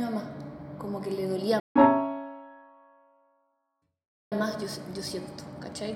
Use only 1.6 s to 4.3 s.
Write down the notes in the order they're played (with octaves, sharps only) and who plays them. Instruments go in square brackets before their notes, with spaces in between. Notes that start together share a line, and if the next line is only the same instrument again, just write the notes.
[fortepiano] C#4 C#5 E5 A5 A#5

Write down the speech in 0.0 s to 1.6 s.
mi mamá. Como que le dolía